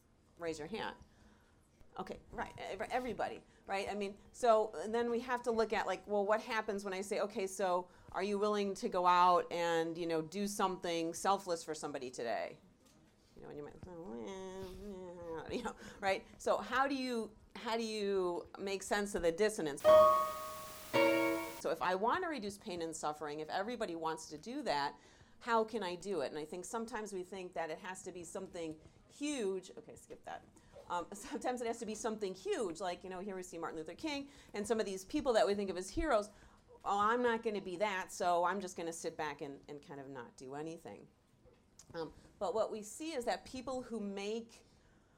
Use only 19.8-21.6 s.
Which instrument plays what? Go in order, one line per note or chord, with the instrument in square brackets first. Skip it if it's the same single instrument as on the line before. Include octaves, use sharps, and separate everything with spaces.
[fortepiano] D#5 C#6
[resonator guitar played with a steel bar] E4 A#4 C#5